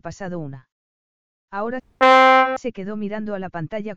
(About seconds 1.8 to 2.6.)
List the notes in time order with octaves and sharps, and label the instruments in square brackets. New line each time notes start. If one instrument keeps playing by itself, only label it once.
[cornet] C4